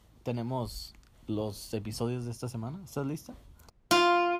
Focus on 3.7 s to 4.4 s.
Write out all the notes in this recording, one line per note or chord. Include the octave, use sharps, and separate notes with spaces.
F4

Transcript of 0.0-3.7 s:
tenemos los episodios de esta semana. ¿Estás lista?